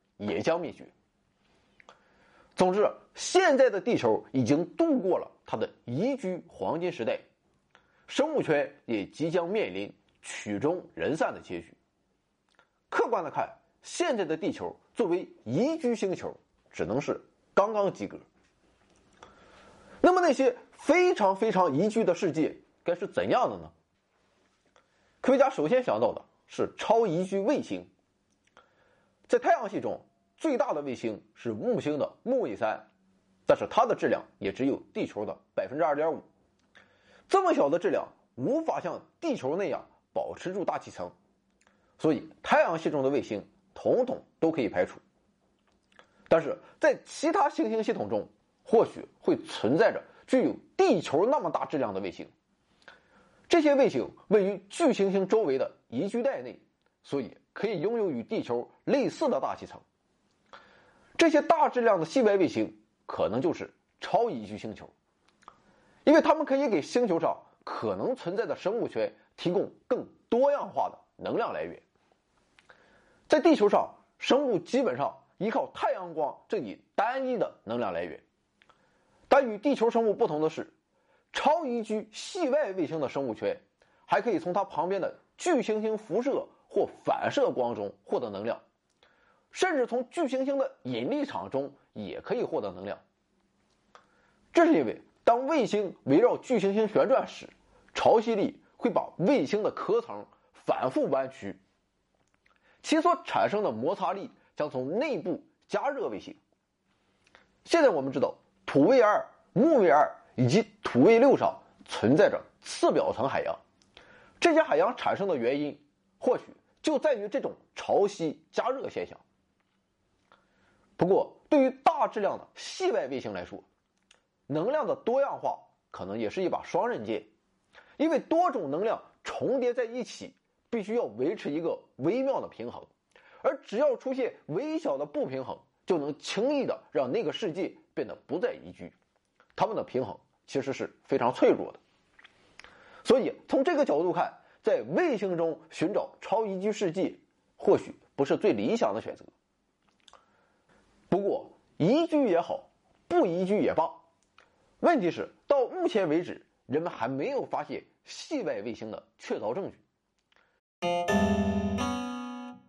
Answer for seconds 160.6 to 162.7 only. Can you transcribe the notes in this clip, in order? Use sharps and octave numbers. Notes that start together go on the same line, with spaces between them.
F3
E2 G2 G#3 A5
B3 C#4